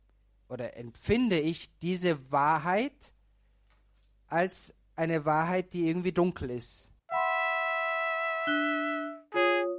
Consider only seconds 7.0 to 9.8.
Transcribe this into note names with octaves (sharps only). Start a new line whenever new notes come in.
E5 F#5 B5 C6
D4 F#6 G7
F4 G#4 C#5 D#6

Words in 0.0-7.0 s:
oder empfinde ich diese Wahrheit als eine Wahrheit, die irgendwie dunkel ist.